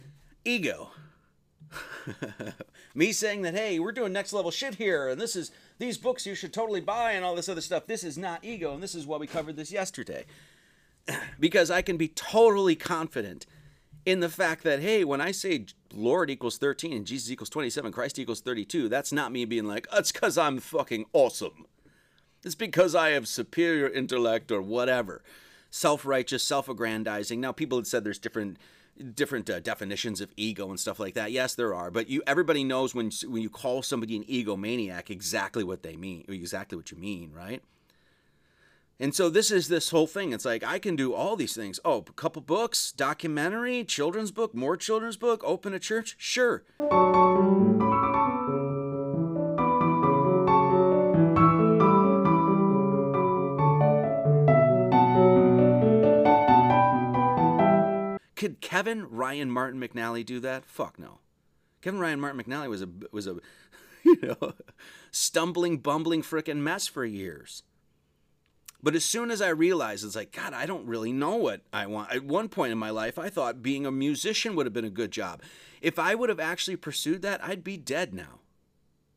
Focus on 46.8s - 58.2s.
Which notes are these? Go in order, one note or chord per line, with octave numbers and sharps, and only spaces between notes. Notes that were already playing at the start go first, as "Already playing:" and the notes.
Already playing: D4
F#3 A5 C#6
F#3 A5 C#6
G3
A2
C#4 B5 D6
C#6 E6
C#4 B5 D6
A5 C#6
B3
C#3
C#3
C#3
E3
D4
B3 B5 D6
E3 B5 D6
C#3 B5 D6
F#3
C#3 A5 C#6
F#3
D4
E3
E3 C#6 E6
A3
G3 B5 D6
C#4
E3 B5 D6
G3
C#3
C#3
F#3 B5 D6
C#3
D3 A5 C#6
A3 D5 F#5
C#4 E5
D3
B2 E5
F#3
B2 F#5 A5
F#3
B2
D4
A3
D4
D4 F#5 A5
B2 F#5 A5
D4 G5 B5
B2
B3 G5 B5
E3 F#5 A5
G3 E5 G5
G3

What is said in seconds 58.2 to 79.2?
Could Kevin Ryan Martin McNally do that? Fuck no. Kevin Ryan Martin McNally was a was a you know stumbling, bumbling frickin' mess for years. But as soon as I realized, it's like, God, I don't really know what I want. At one point in my life, I thought being a musician would have been a good job. If I would have actually pursued that, I'd be dead now.